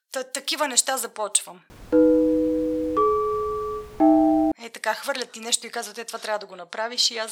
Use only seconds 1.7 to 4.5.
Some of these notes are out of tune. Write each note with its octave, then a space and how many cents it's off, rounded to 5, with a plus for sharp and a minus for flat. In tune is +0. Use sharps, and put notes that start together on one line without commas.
D#4 +0 B4 +0
G#4 +40 D6 -25
D#4 +0 E5 +0 G5 +0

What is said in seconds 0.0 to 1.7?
Та, такива неща започвам.